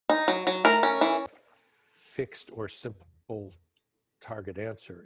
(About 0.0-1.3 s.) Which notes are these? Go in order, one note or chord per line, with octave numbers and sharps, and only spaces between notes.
D#4
F#3
F#3
A3 A#4
C#4
E3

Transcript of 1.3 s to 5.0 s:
fixed or simple target answer.